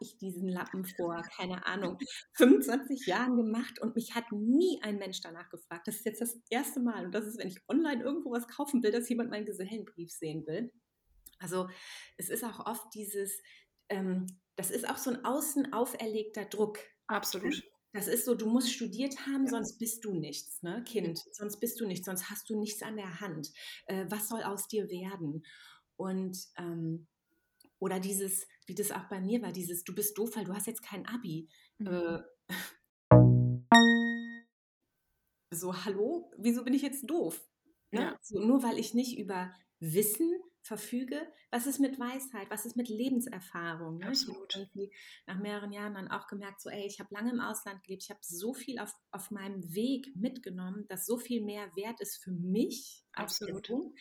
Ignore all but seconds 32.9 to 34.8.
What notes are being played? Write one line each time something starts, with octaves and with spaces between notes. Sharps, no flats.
B1 B2
A#3 A#6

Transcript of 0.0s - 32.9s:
ich diesen Lappen vor, keine Ahnung, 25 Jahren gemacht und mich hat nie ein Mensch danach gefragt. Das ist jetzt das erste Mal und das ist, wenn ich online irgendwo was kaufen will, dass jemand meinen Gesellenbrief sehen will. Also es ist auch oft dieses, ähm, das ist auch so ein außen auferlegter Druck. Absolut. Das ist so, du musst studiert haben, sonst bist du nichts, ne, Kind. Sonst bist du nichts, sonst hast du nichts an der Hand. Äh, was soll aus dir werden? Und ähm, oder dieses, wie das auch bei mir war, dieses, du bist doof, weil du hast jetzt kein Abi. Mhm. Äh,